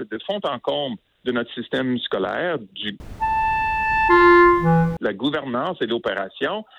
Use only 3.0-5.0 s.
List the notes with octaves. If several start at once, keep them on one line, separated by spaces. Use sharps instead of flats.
A5
F4
E3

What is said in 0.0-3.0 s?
de fond en comble de notre système scolaire, du,